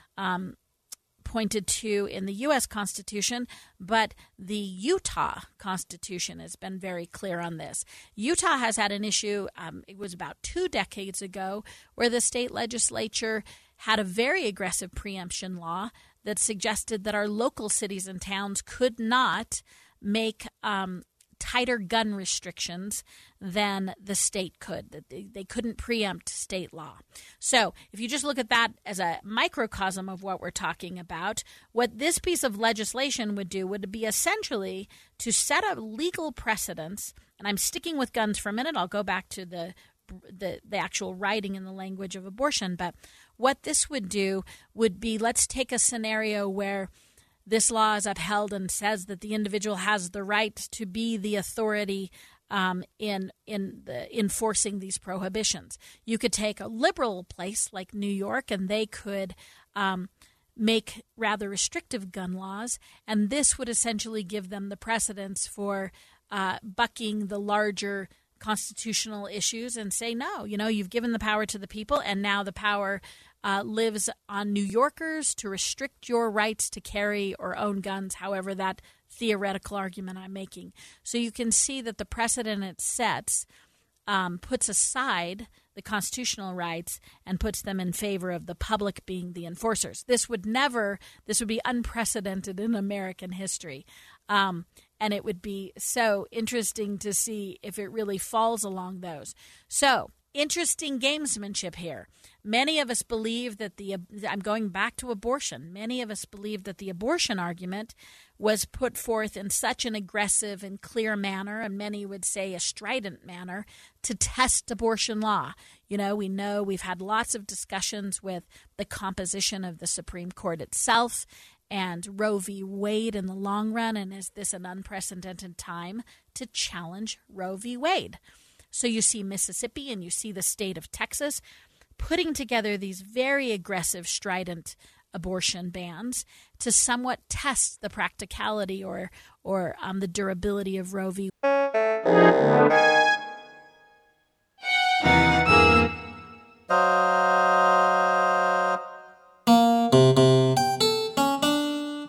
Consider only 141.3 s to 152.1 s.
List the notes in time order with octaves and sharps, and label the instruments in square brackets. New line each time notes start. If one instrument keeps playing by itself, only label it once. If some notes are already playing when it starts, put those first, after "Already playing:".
[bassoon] C#4
A3
[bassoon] C2 [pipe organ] F3 D#4 G#4
[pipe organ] D3 A3 B3
[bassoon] D#3 [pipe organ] G#5
[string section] F#5 G5
[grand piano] D#2 C3 [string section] E3 D#4 A6 [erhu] F#5
[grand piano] E2 G2 B4 [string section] A#3 G#4 [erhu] E6
[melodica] F#3 C5 D#5 F5
[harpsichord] A#3
C3
C3
G5
A4
C#4
D4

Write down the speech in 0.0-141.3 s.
um, pointed to in the U.S. Constitution, but the Utah Constitution has been very clear on this. Utah has had an issue, um, it was about two decades ago, where the state legislature had a very aggressive preemption law that suggested that our local cities and towns could not make um, tighter gun restrictions than the state could. That they, they couldn't preempt state law. So, if you just look at that as a microcosm of what we're talking about, what this piece of legislation would do would be essentially to set up legal precedence. And I'm sticking with guns for a minute. I'll go back to the the, the actual writing and the language of abortion. But what this would do would be let's take a scenario where this law is upheld and says that the individual has the right to be the authority um, in in the, enforcing these prohibitions. You could take a liberal place like New York, and they could um, make rather restrictive gun laws, and this would essentially give them the precedence for uh, bucking the larger constitutional issues and say no. You know, you've given the power to the people, and now the power uh, lives on New Yorkers to restrict your rights to carry or own guns, however, that theoretical argument I'm making. So you can see that the precedent it sets um, puts aside the constitutional rights and puts them in favor of the public being the enforcers. This would never, this would be unprecedented in American history. Um, and it would be so interesting to see if it really falls along those. So, interesting gamesmanship here. Many of us believe that the I'm going back to abortion. Many of us believe that the abortion argument was put forth in such an aggressive and clear manner and many would say a strident manner to test abortion law. You know, we know we've had lots of discussions with the composition of the Supreme Court itself and Roe v. Wade in the long run and is this an unprecedented time to challenge Roe v. Wade? So you see Mississippi and you see the state of Texas putting together these very aggressive, strident abortion bans to somewhat test the practicality or or um, the durability of Roe v.